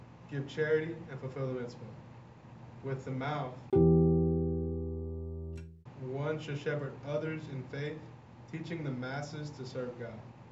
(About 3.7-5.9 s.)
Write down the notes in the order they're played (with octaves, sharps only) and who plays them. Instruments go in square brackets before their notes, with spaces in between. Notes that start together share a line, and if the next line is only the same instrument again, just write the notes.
[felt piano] E2 G4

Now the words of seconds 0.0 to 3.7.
give charity, and fulfill the mitzvah. With the mouth,